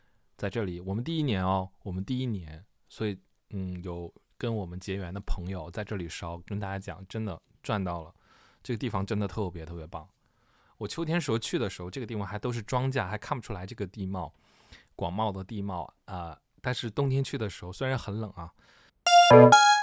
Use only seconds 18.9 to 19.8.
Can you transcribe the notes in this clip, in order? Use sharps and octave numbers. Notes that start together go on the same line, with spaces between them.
F5
B2 A4 D5
G#5 F6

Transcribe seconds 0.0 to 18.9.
在这里，我们第一年哦，我们第一年，所以嗯，有跟我们结缘的朋友在这里烧，跟大家讲，真的赚到了。这个地方真的特别特别棒。我秋天时候去的时候，这个地方还都是庄稼，还看不出来这个地貌，广袤的地貌啊。但是冬天去的时候，虽然很冷啊，